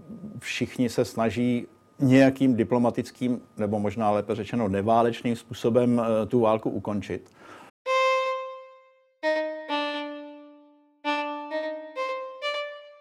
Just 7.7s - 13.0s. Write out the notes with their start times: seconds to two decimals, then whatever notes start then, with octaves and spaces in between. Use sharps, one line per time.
7.86 C5
9.23 D#4
9.69 D4
11.05 D4
11.51 D#4
11.96 C5
12.42 D5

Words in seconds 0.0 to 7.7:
všichni se snaží nějakým diplomatickým, nebo možná lépe řečeno neválečným způsobem eh, tu válku ukončit.